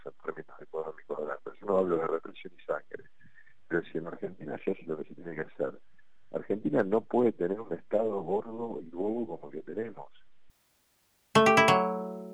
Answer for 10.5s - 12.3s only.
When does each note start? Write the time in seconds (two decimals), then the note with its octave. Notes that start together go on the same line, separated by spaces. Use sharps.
11.35 A3
11.46 G4
11.57 E4
11.68 F#3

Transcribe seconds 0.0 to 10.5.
en términos económicos Yo no hablo de represión y sangre, pero si en Argentina se hace lo que se tiene que hacer, Argentina no puede tener un Estado gordo y bobo como que tenemos.